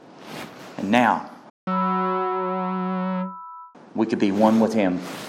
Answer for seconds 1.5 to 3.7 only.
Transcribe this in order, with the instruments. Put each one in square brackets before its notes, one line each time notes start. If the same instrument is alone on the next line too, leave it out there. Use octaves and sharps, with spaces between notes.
[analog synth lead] F#3 [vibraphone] B5 E6